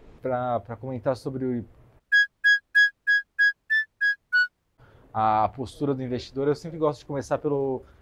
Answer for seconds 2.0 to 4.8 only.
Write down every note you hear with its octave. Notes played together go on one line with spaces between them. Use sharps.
G#6
G#6
G#6
G#6
G#6
A6
G#6
F#6